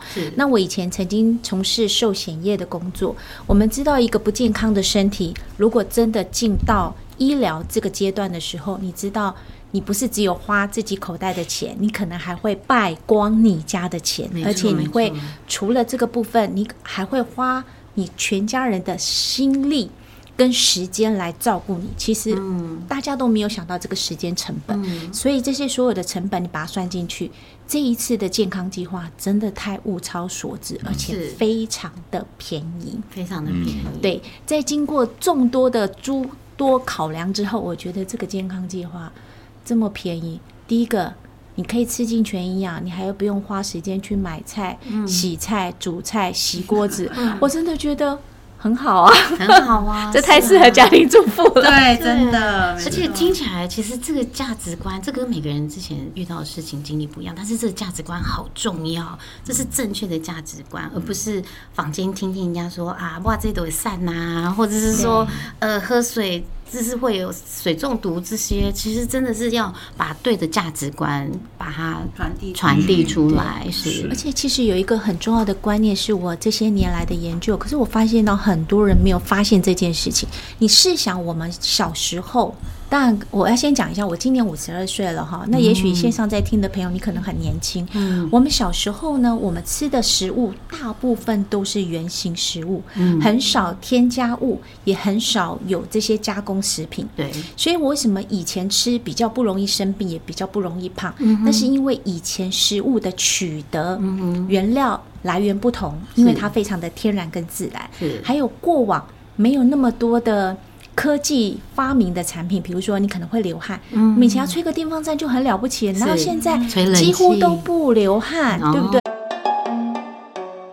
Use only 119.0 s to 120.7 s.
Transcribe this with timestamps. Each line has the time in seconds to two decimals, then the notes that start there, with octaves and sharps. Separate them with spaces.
119.06 A3
119.31 F4
119.45 G#5
119.66 A#3
119.95 D4
120.36 F#3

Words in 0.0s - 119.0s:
是那我以前曾经从事寿险业的工作，我们知道一个不健康的身体，如果真的进到医疗这个阶段的时候，你知道。你不是只有花自己口袋的钱，你可能还会败光你家的钱而且你会除了这个部分，你还会花你全家人的心力跟时间来照顾你。其实大家都没有想到这个时间成本，所以这些所有的成本你把它算进去，这一次的健康计划真的太物超所值，而且非常的便宜。非常的便宜。对，在经过众多的诸多考量之后，我觉得这个健康计划这么便宜，第一个。你可以吃进全营养，你还要不用花时间去买菜、洗菜、煮菜、洗锅子，我真的觉得很好啊！很好啊， 这太适合家庭主妇了。对，真的，而且听起来，其实这个价值观，这跟每个人之前遇到的事情经历不一样，但是这个价值观好重要，这是正确的价值观，而不是坊间听听人家说啊，哇，这都会散呐，或者是说呃，喝水就是会有水中毒这些，其实真的是要把对的价值观把它传递传递出来，是而且其实有一个很重要的观念，是我这些年来的研究，可是我发现到很多人没有发现这件事情。你试想，我们小时候，当然我要先讲一下，我今年五十二岁了哈。那也许线上在听的朋友，你可能很年轻。嗯我们小时候呢，我们吃的食物大部分都是原形食物，嗯很少添加物，也很少有这些加工食品。对，所以我为什么以前吃比较不容易生病，也比较不容易胖？嗯那是因为以前食物的取得原料来源不同，因为它非常的天然跟自然，是还有过往没有那么多的科技发明的产品，比如说你可能会流汗，嗯以前要吹个电风扇就很了不起，然后现在几乎都不流汗，哦对不对？